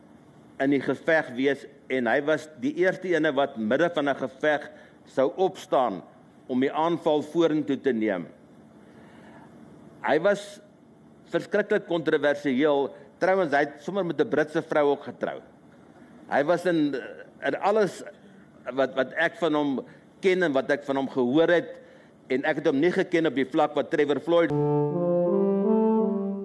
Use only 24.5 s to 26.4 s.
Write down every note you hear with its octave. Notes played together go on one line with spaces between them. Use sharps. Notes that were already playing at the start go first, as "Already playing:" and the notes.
Already playing: D3
F3
G3
A3
G3